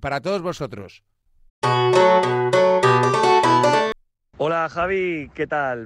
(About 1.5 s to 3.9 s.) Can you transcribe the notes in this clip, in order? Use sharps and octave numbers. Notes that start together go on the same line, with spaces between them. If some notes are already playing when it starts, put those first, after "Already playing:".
B2 F#4
F#3 A3
B2
F#3 A3
B2 G4
G4
A3
F#4
B2 E4
D4
A3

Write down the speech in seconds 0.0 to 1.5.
para todos vosotros.